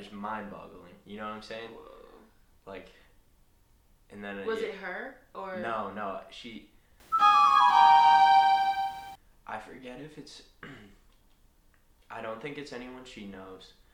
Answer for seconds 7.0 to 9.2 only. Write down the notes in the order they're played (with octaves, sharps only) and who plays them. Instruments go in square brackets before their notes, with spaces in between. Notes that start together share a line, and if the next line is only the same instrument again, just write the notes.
[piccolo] E6
[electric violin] G#5 [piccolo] D#6
[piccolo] D6
C#6
B5
[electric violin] G5 [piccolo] A#5